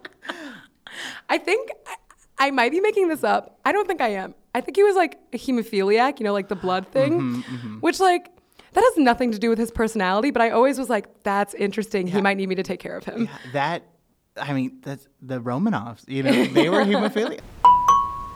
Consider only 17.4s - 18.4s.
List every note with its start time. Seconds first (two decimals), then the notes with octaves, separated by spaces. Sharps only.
17.65 B5
17.88 C#6